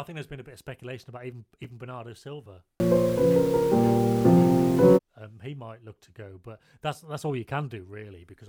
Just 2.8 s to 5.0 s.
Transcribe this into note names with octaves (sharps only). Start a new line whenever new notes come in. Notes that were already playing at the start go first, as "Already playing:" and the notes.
Already playing: A#2 F3 C#5
C5
C#3 F3 B4
A#4
A#4
A#2 G3
C3 F3
C#3 F#3 B4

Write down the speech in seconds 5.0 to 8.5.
Um, he might look to go, but that's that's all you can do really, because